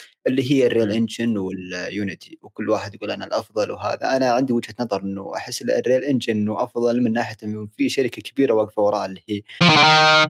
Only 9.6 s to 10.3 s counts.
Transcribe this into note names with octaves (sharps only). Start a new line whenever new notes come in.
F3
D#3
D3
D#3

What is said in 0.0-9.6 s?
اللي هي ال Unreal Engine وال Unity وكل واحد يقول أنا الأفضل وهذا. أنا عندي وجهة نظر إنه أحس ال Unreal Engine إنه أفضل من ناحية إنه في شركة كبيرة واقفة وراء اللي هي